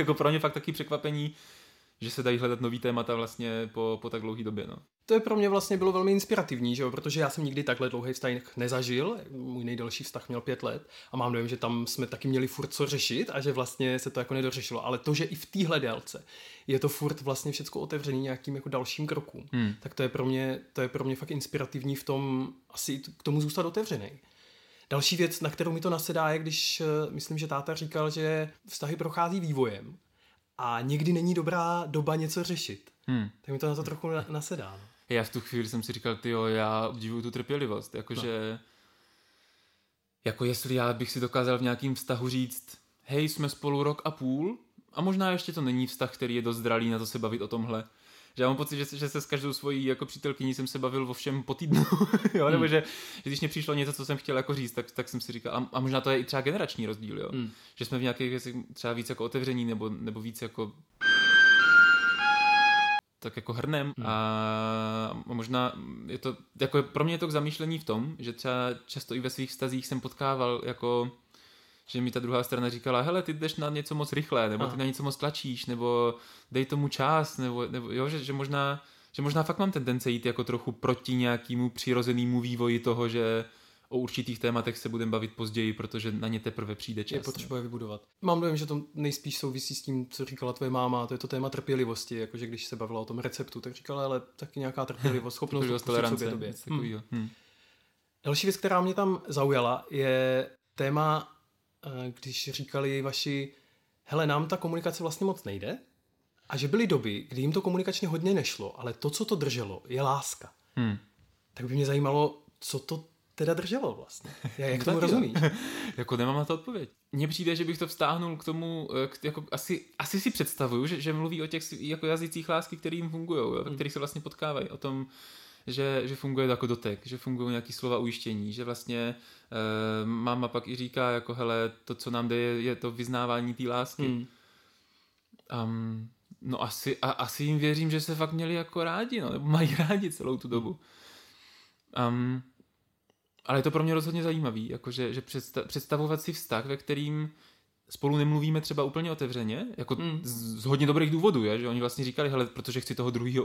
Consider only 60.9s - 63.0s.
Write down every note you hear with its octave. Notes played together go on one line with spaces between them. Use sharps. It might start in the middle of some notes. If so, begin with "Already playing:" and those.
G6
F6
G#5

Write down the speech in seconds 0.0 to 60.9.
jako pro ně fakt taky překvapení, že se dají hledat nový témata vlastně po, po tak dlouhé době. No. To je pro mě vlastně bylo velmi inspirativní, že jo? protože já jsem nikdy takhle dlouhý vztah nezažil. Můj nejdelší vztah měl pět let a mám dojem, že tam jsme taky měli furt co řešit a že vlastně se to jako nedořešilo. Ale to, že i v téhle délce je to furt vlastně všechno otevřený nějakým jako dalším krokům, hmm. tak to je, pro mě, to je pro mě fakt inspirativní v tom asi k tomu zůstat otevřený. Další věc, na kterou mi to nasedá, je, když eh, myslím, že táta říkal, že vztahy prochází vývojem a někdy není dobrá doba něco řešit. Hmm. Tak mi to na to trochu nasedá. No. Já v tu chvíli jsem si říkal, ty jo, já obdivuju tu trpělivost, jakože no. jako jestli já bych si dokázal v nějakým vztahu říct, hej, jsme spolu rok a půl a možná ještě to není vztah, který je dost zralý na to se bavit o tomhle. Že já mám pocit, že, že se s každou svojí jako přítelkyní jsem se bavil o všem po týdnu, jo? nebo hmm. že, že, když mě přišlo něco, co jsem chtěl jako říct, tak, tak jsem si říkal, a, a možná to je i třeba generační rozdíl, jo? Hmm. že jsme v nějakých věcech třeba víc jako otevření nebo, nebo víc jako